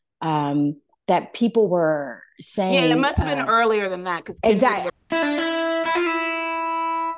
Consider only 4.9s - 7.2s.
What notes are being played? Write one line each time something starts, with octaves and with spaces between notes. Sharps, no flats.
E4
D4
E4
E4
F4
E4